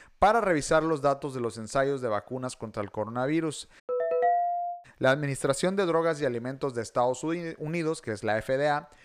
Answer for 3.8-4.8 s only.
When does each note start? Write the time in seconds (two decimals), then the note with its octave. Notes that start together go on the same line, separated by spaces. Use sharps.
3.89 B4
4.00 E5
4.11 B4
4.22 F5